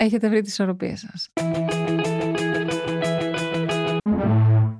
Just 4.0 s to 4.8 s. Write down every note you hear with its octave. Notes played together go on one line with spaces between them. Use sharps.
G#3
F2
G3
A2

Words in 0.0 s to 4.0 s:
Έχετε βρει τις ισορροπίες σας.